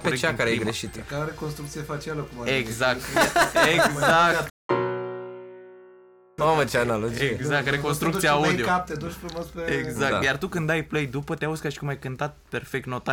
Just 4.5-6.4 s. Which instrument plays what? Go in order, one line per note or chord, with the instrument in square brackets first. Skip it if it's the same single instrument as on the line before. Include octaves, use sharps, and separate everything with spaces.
[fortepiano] B2 F#3 A#4 C6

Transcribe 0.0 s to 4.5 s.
corect cea din care e prima. greșită. Ca reconstrucție facială, cum ar Exact. exact.